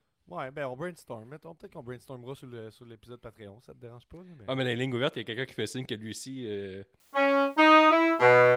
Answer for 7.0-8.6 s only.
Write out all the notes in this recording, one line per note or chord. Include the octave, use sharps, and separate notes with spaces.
C#4
D#4
E4
B2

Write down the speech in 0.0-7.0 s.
Ouais, ben on brainstorm. Peut-être qu'on brainstormera sur l'épisode Patreon. Ça te dérange pas? mais- Ah, mais dans les lignes ouvertes, il y a quelqu'un qui fait signe que lui aussi, euh,